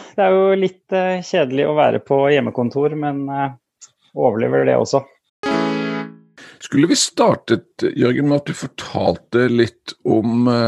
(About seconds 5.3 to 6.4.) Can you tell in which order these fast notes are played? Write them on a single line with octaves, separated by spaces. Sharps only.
G#4 C#4 E4 A3 E3